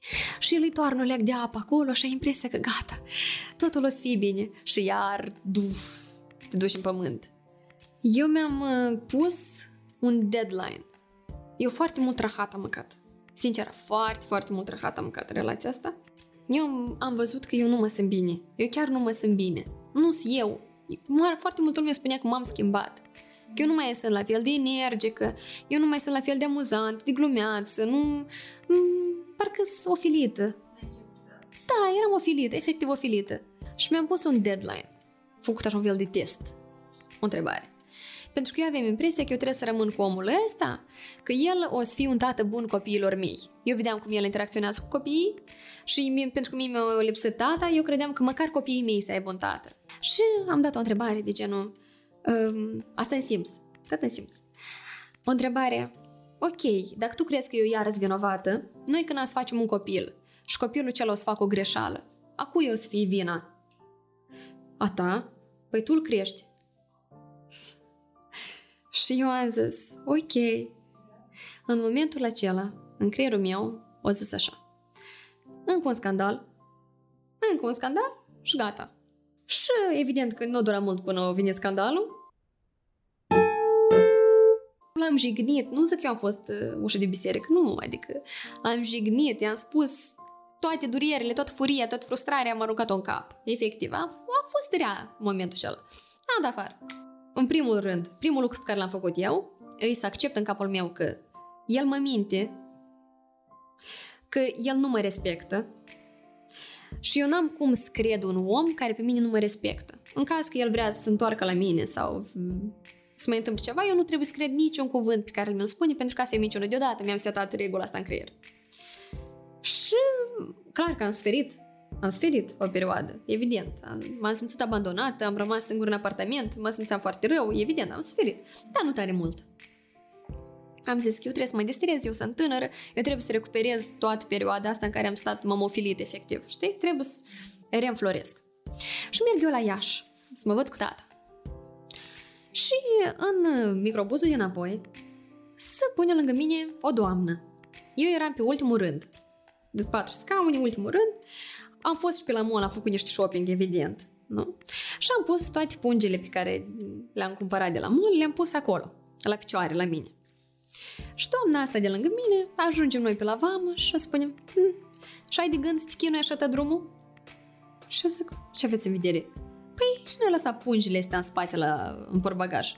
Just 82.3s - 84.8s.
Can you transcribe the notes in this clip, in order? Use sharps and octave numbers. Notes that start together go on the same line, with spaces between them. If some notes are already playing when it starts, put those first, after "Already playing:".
A4 G#5
A4 C5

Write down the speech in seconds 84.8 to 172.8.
L-am jignit, nu zic că eu am fost uh, ușă de biserică, nu, adică am jignit, i-am spus toate durierile, toată furia, toată frustrarea am aruncat-o în cap. Efectiv, a, a fost rea momentul acela. Am dat afară. În primul rând, primul lucru pe care l-am făcut eu, e să accept în capul meu că el mă minte, că el nu mă respectă și eu n-am cum să cred un om care pe mine nu mă respectă. în caz că el vrea să se întoarcă la mine sau mm, să mai întâmple ceva, eu nu trebuie să cred niciun cuvânt pe care mi-l spune pentru că asta e minciună deodată, mi-am setat regula asta în creier. Și clar că am suferit, am suferit o perioadă, evident. M-am simțit abandonată, am rămas singur în apartament, mă simțeam foarte rău, evident, am suferit. Dar nu tare mult. Am zis că eu trebuie să mă distrez, eu sunt tânără, eu trebuie să recuperez toată perioada asta în care am stat mămofilit, efectiv, știi? Trebuie să reînfloresc. Și merg eu la Iași, să mă văd cu tata. Și în microbuzul din apoi să pune lângă mine o doamnă. Eu eram pe ultimul rând. De patru scaune, ultimul rând. Am fost și pe la mall, am făcut niște shopping, evident. Nu? Și am pus toate pungile pe care le-am cumpărat de la mall, le-am pus acolo, la picioare, la mine. Și doamna asta de lângă mine, ajungem noi pe la vamă și spunem, hm, și ai de gând să te chinui așa tot drumul? Și eu zic, ce aveți în vedere? Păi, și ne-a lăsat pungile astea în spate la, în porbagaj.